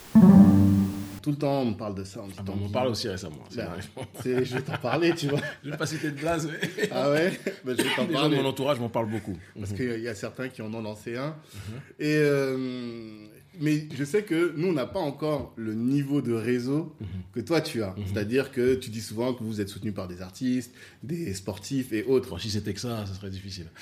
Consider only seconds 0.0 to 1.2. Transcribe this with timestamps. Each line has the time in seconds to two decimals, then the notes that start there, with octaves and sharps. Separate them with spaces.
0.15 A3
0.22 F#3
0.29 G3
0.36 G2